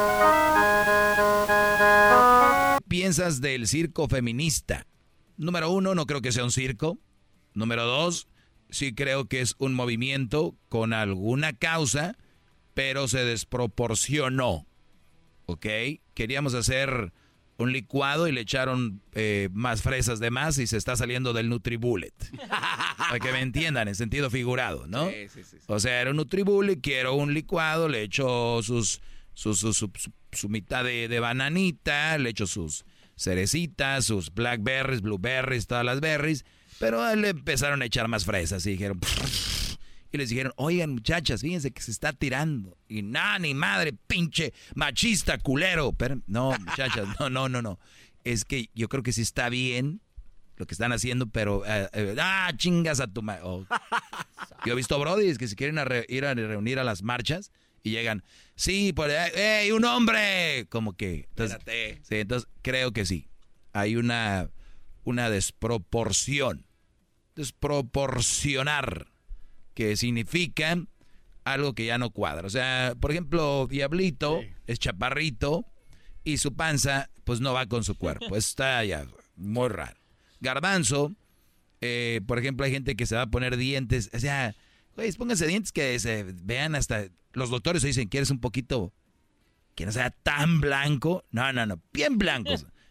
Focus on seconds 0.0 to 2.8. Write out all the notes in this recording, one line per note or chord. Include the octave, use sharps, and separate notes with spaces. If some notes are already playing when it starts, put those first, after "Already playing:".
Already playing: G#3
F#5
D#4 D#5
E5
G#3 G#5
G#3
G#3
G#3 G#5
G#3
B3
C#4 F#5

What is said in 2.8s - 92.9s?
piensas del circo feminista? Número uno, no creo que sea un circo. Número dos, sí creo que es un movimiento con alguna causa, pero se desproporcionó. ¿ok? Queríamos hacer un licuado y le echaron eh, más fresas de más y se está saliendo del Nutribullet. Para que me entiendan, en sentido figurado, ¿no? Sí, sí, sí. O sea, era un Nutribullet, quiero un licuado, le echo sus, sus, sus- su, su- su mitad de, de bananita, le echo sus cerecitas, sus blackberries, blueberries, todas las berries, pero le empezaron a echar más fresas y dijeron... Y les dijeron, oigan muchachas, fíjense que se está tirando. Y nada, ni madre, pinche machista, culero. Pero, no, muchachas, no, no, no, no. Es que yo creo que sí está bien lo que están haciendo, pero... eh, eh, ah, chingas a tu madre. Oh. Yo he visto brodis que se quieren a re- ir a reunir a las marchas y llegan, sí, por ¡Ey, un hombre! Como que... Entonces, Espérate. sí, entonces creo que sí. Hay una, una desproporción. Desproporcionar que significa algo que ya no cuadra. O sea, por ejemplo, Diablito es chaparrito y su panza pues no va con su cuerpo. Está ya muy raro. Garbanzo, eh, por ejemplo, hay gente que se va a poner dientes. O sea, güey, pónganse dientes que se vean hasta... Los doctores dicen que eres un poquito... Que no sea tan blanco. No, no, no. Bien blancos.